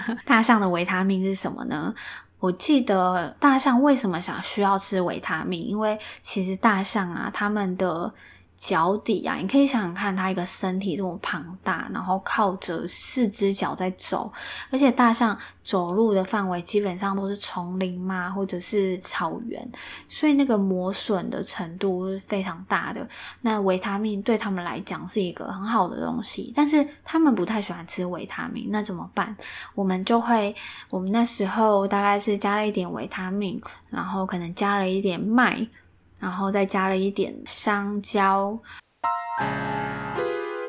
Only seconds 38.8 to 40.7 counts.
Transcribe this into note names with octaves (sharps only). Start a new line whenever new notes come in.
F5 A#5 C6 E6
A#1 C#3 G#3 G#5 A5 G6
F4 G4 G#4 B4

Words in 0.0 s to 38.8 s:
大象的维他命是什么呢？我记得大象为什么想需要吃维他命？因为其实大象啊，他们的。脚底啊，你可以想想看，它一个身体这么庞大，然后靠着四只脚在走，而且大象走路的范围基本上都是丛林嘛，或者是草原，所以那个磨损的程度是非常大的。那维他命对他们来讲是一个很好的东西，但是他们不太喜欢吃维他命，那怎么办？我们就会，我们那时候大概是加了一点维他命，然后可能加了一点麦。然后再加了一点香蕉，